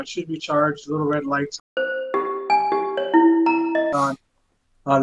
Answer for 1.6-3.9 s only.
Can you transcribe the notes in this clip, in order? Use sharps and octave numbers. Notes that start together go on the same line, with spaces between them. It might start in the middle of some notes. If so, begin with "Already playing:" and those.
C5
G4
G#5
G4
C#5
E4
A#5
D#5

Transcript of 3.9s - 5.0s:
on on